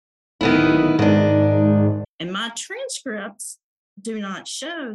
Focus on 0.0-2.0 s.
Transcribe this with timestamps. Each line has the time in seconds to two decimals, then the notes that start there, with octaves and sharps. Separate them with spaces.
0.41 D1 D#3 B3 E4
0.99 G#2 D#3 D4